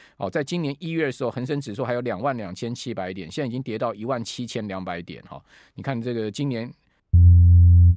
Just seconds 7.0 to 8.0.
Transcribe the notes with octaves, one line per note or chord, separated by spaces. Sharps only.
F2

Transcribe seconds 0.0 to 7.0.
好，在今年一月的时候，恒生指数还有两万两千七百点，现在已经跌到一万七千两百点，哈，你看这个今年